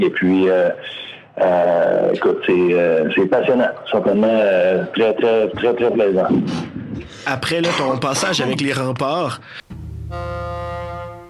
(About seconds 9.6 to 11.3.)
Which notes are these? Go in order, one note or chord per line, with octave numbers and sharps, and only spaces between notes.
A1 D#2
F3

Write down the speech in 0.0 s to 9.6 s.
Et puis, euh, écoute, c'est passionnant, euh, très, très, très, très plaisant. Après là, ton passage avec les remparts,